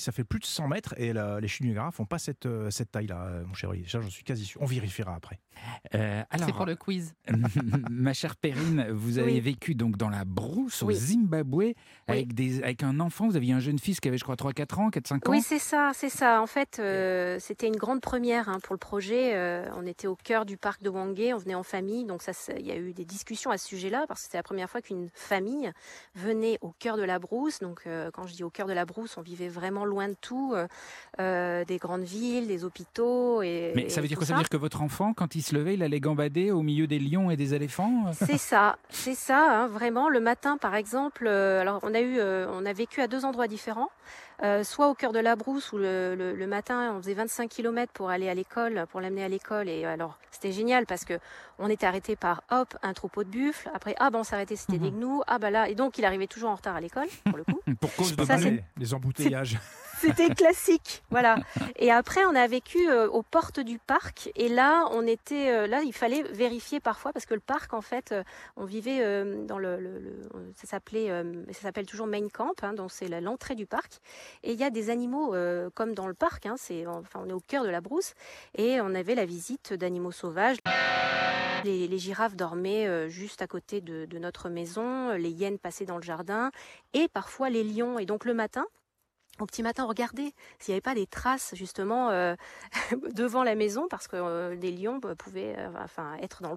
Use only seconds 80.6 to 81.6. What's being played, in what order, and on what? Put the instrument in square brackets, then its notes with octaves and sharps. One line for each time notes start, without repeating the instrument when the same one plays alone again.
[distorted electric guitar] F#3 C4 [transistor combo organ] E5 F#5